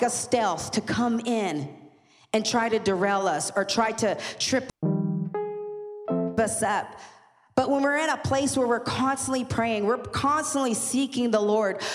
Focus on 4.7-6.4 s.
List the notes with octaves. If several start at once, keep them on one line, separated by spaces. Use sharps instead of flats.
D#3 F3 G3
G#4
F3 C4 A4 E5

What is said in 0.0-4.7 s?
a stealth, to come in and try to derail us or try to trip